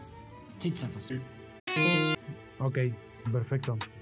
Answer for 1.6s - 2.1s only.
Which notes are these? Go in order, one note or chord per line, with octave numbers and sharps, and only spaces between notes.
F#4
D#3 F4
F3
D#3